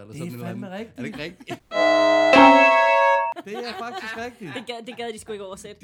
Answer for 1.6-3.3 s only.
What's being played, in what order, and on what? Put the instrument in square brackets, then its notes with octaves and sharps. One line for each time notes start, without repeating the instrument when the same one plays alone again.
[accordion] G#2 G#3 [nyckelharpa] E5
[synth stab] C4 C#4 [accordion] C#5 [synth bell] A#5 E7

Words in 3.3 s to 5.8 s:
Det er faktisk rigtigt. Det gad, det gad de sgu ikke oversætte.